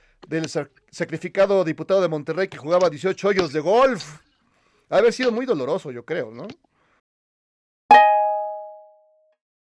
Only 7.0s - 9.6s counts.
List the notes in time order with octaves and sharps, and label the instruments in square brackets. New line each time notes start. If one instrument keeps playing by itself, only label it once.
[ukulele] D#5 G#5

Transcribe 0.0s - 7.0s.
del sac- sacrificado diputado de Monterrey que jugaba 18 hoyos de golf? Ha haber sido muy doloroso, yo creo, ¿no?